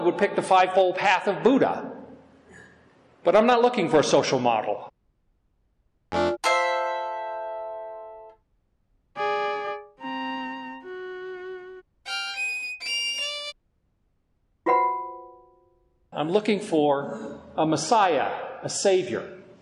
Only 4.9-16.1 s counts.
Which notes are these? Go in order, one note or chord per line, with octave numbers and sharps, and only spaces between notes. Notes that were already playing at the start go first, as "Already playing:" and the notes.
F2 A3 D4 F4 D5 G#5
F4 A4 C5 E5
G#4 D5
C4 A#5
F#4
G5 F6
D#7
D7 F7
D5
F4 F#4 B4 C5 F#5 B5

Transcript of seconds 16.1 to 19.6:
I'm looking for a Messiah, a Savior